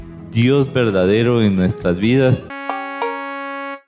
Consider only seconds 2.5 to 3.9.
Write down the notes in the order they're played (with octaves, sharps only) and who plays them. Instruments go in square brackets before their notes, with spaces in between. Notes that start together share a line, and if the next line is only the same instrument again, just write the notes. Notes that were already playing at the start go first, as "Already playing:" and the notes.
Already playing: [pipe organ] C#4
[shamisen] G4
A#4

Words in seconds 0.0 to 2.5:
Dios verdadero en nuestras vidas